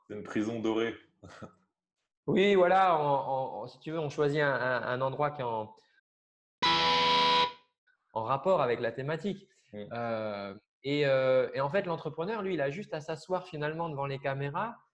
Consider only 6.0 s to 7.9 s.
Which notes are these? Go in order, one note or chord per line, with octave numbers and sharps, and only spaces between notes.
G#4 B4